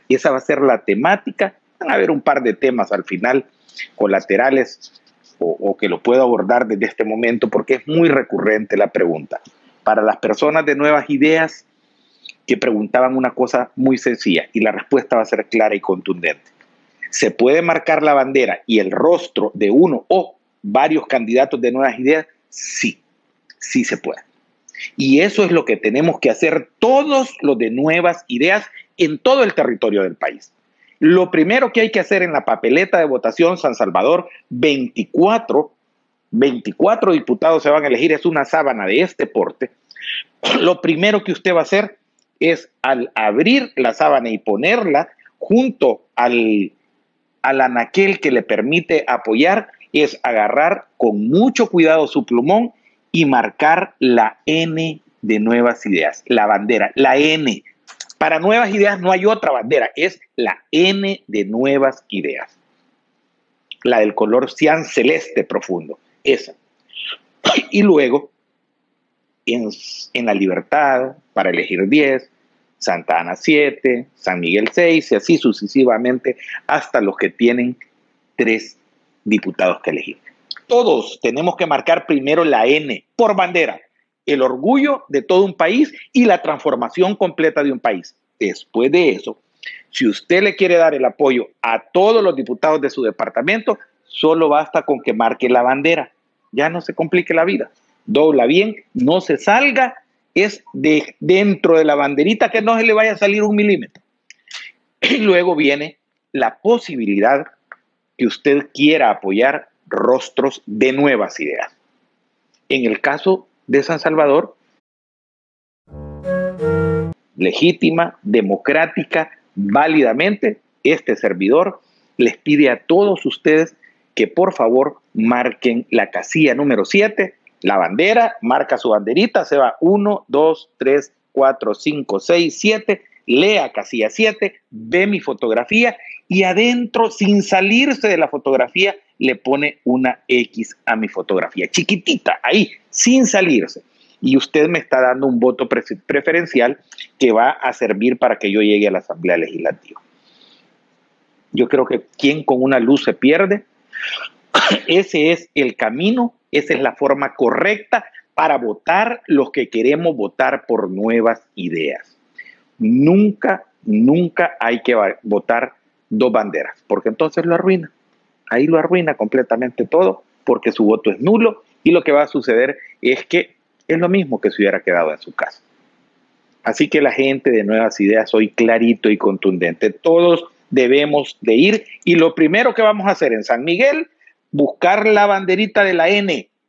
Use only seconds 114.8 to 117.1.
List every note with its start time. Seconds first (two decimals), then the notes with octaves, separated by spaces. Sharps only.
115.89 D2
116.25 F#3 C#5
116.60 F#2 E3 A#4